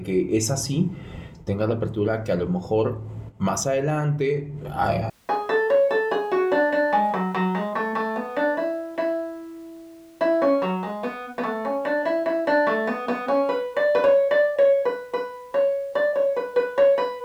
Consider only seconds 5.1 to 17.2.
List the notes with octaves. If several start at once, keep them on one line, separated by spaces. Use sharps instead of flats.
G#4
A4
C#5
A4
G#4
F#4
D4
D4
G#3
F#3
F#3
G#3
A3
A3
B3
D4
E4
E4
E4
C#4
F#3
G#3
B3
B3
A3
C#4
D4
E4
E4
D4
A3
B3
B3
C#4
B4
D5
B4
C#5
D5
C#5
B4
B4
C#5
D5
C#5
B4
B4
C#5
B4